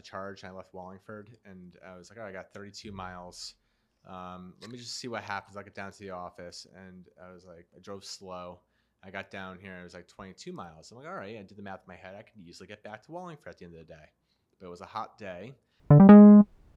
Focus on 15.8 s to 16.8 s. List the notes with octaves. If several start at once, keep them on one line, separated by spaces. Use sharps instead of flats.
D3
G3
G#3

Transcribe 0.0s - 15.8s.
charge and I left Wallingford and I was like, oh, I got 32 miles. Um, let me just see what happens. I get down to the office and I was like, I drove slow. I got down here and it was like 22 miles. I'm like, all right, I did the math in my head. I could easily get back to Wallingford at the end of the day. But it was a hot day